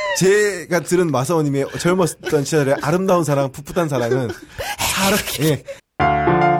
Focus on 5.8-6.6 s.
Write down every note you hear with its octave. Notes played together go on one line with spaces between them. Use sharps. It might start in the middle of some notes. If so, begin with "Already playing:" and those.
D2 F5
D3 F3
F5